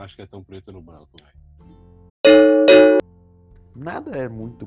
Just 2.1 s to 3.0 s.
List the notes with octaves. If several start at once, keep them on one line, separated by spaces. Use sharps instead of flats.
D#4 A4 C#5
D#4 F#4 A4 C#5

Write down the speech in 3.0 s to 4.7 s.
Nada é muito